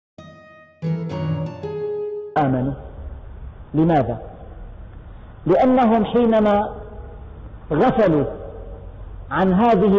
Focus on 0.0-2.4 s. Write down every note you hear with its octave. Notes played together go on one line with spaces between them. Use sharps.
D#5
E3 A4 A#4
F#2 A#2 D#3 D4 C#5 A#5
A5
G#4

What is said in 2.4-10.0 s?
آمنوا. لماذا؟ لأنهم حينما غفلوا عن هذه